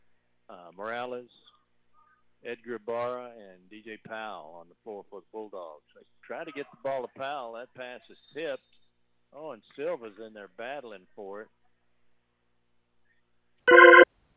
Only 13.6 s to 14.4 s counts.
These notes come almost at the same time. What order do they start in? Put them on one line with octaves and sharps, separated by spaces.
B4 F4 C5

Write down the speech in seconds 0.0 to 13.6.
uh, Morales, Edgar Barra, and DJ Powell on the floor for the Bulldogs. They try to get the ball to Powell. That pass is tipped. Oh, and Silva's in there battling for it.